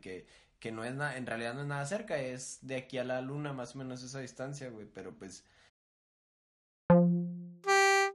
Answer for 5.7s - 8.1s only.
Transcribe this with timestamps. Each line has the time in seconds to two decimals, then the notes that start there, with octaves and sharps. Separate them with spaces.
6.90 F3
7.67 G4